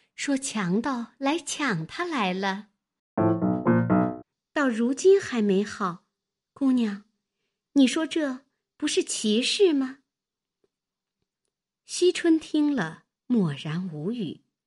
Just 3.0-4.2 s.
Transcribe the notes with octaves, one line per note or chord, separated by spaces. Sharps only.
A2 F3
B1
A#2 F3
B1